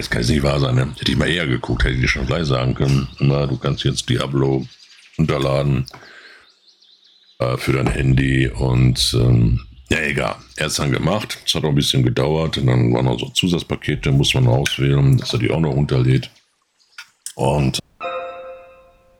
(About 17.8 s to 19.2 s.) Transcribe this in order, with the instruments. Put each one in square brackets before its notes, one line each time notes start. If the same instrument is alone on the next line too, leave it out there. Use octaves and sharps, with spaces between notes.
[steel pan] C5 F5 D#6 E6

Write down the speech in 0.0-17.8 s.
das kann jetzt nicht wahr sein. Ne? Hätte ich mal eher geguckt, hätte ich dir schon gleich sagen können. Na, du kannst jetzt Diablo runterladen äh, für dein Handy und ähm, ja, egal. Er hat dann gemacht. Es hat auch ein bisschen gedauert. Und dann waren noch so Zusatzpakete, muss man auswählen, dass er die auch noch runterlädt. Und